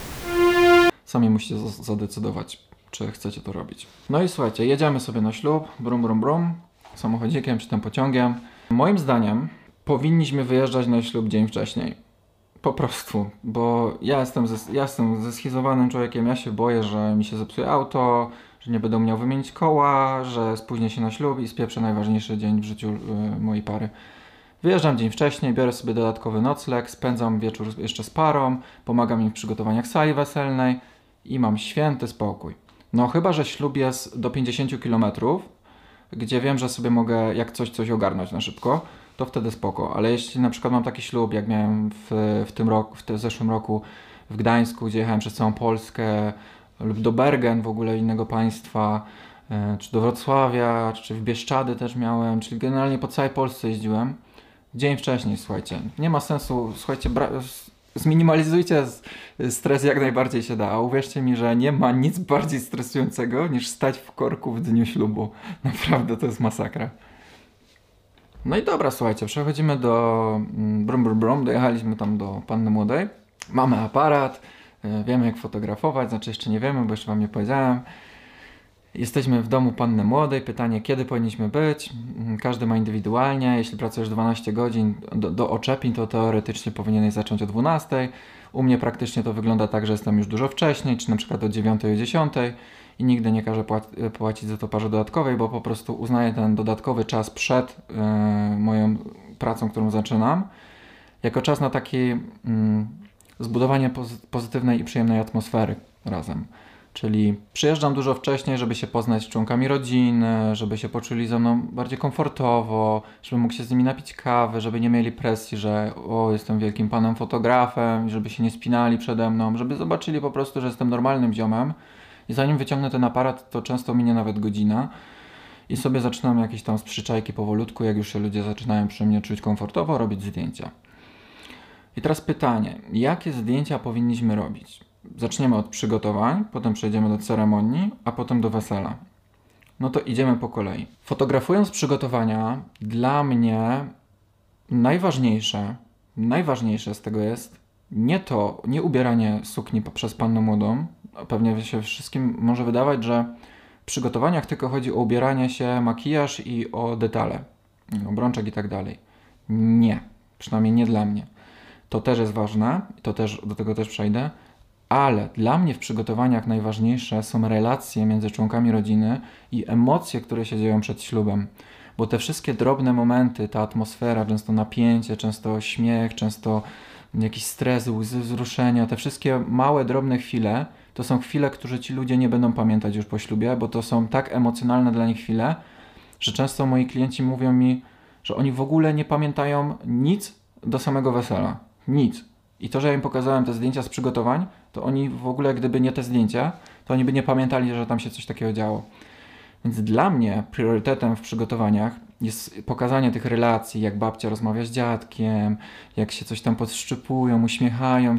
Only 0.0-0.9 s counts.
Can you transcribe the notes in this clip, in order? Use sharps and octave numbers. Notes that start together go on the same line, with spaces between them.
F4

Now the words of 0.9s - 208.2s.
sami musicie zadecydować, czy chcecie to robić. No i słuchajcie, jedziemy sobie na ślub, brum, brum, brum, samochodzikiem czy tym pociągiem. Moim zdaniem powinniśmy wyjeżdżać na ślub dzień wcześniej. Po prostu, bo ja jestem, ze, ja jestem zeschizowanym człowiekiem, ja się boję, że mi się zepsuje auto, że nie będę miał wymienić koła, że spóźnię się na ślub i spieprzę najważniejszy dzień w życiu y, mojej pary. Wyjeżdżam dzień wcześniej, biorę sobie dodatkowy nocleg, spędzam wieczór jeszcze z parą, pomagam im w przygotowaniach sali weselnej i mam święty spokój. No chyba, że ślub jest do 50 km, gdzie wiem, że sobie mogę jak coś, coś ogarnąć na szybko, to wtedy spoko. Ale jeśli na przykład mam taki ślub, jak miałem w, w tym roku, w, tym, zeszłym roku w Gdańsku, gdzie jechałem przez całą Polskę, lub do Bergen, w ogóle innego państwa, e, czy do Wrocławia, czy w Bieszczady też miałem, czyli generalnie po całej Polsce jeździłem. Dzień wcześniej, słuchajcie. Nie ma sensu, słuchajcie, zminimalizujcie stres jak najbardziej się da. A uwierzcie mi, że nie ma nic bardziej stresującego niż stać w korku w dniu ślubu. Naprawdę to jest masakra. No i dobra, słuchajcie, przechodzimy do mm, Brum Brum Brum. Dojechaliśmy tam do Panny Młodej. Mamy aparat, e, wiemy jak fotografować, znaczy jeszcze nie wiemy, bo jeszcze Wam nie powiedziałem. Jesteśmy w domu panny młodej. Pytanie, kiedy powinniśmy być? Mm, każdy ma indywidualnie. Jeśli pracujesz 12 godzin do, do oczepień, to teoretycznie powinieneś zacząć o 12. U mnie praktycznie to wygląda tak, że jestem już dużo wcześniej, czy na przykład o 9 o 10 i nigdy nie każę płacić za to parze dodatkowej, bo po prostu uznaję ten dodatkowy czas przed yy, moją pracą, którą zaczynam, jako czas na takie yy, zbudowanie pozytywnej i przyjemnej atmosfery razem. Czyli przyjeżdżam dużo wcześniej, żeby się poznać z członkami rodziny, żeby się poczuli ze mną bardziej komfortowo, żeby mógł się z nimi napić kawy, żeby nie mieli presji, że o, jestem wielkim panem fotografem, żeby się nie spinali przede mną, żeby zobaczyli po prostu, że jestem normalnym ziomem. I zanim wyciągnę ten aparat, to często minie nawet godzina i sobie zaczynam jakieś tam sprzyczajki powolutku, jak już się ludzie zaczynają przy mnie czuć komfortowo, robić zdjęcia. I teraz pytanie, jakie zdjęcia powinniśmy robić? Zaczniemy od przygotowań, potem przejdziemy do ceremonii, a potem do wesela. No to idziemy po kolei. Fotografując przygotowania, dla mnie najważniejsze, najważniejsze z tego jest nie to, nie ubieranie sukni przez pannę młodą. Pewnie się wszystkim może wydawać, że w przygotowaniach tylko chodzi o ubieranie się, makijaż i o detale, obrączek i tak dalej. Nie, przynajmniej nie dla mnie. To też jest ważne, to też, do tego też przejdę, ale dla mnie w przygotowaniach najważniejsze są relacje między członkami rodziny i emocje, które się dzieją przed ślubem. Bo te wszystkie drobne momenty, ta atmosfera, często napięcie, często śmiech, często jakiś stres, łzy wzruszenia, te wszystkie małe, drobne chwile, to są chwile, które ci ludzie nie będą pamiętać już po ślubie, bo to są tak emocjonalne dla nich chwile, że często moi klienci mówią mi, że oni w ogóle nie pamiętają nic do samego wesela. Nic. I to, że ja im pokazałem te zdjęcia z przygotowań, to oni w ogóle, gdyby nie te zdjęcia, to oni by nie pamiętali, że tam się coś takiego działo. Więc dla mnie priorytetem w przygotowaniach jest pokazanie tych relacji, jak babcia rozmawia z dziadkiem, jak się coś tam podszczypują, uśmiechają